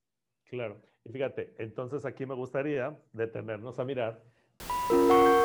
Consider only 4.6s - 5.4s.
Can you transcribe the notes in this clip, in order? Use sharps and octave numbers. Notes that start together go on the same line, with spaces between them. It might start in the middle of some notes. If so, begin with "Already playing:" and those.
B5
C#4 F4 A#4
A#4 F#5 C#6
G6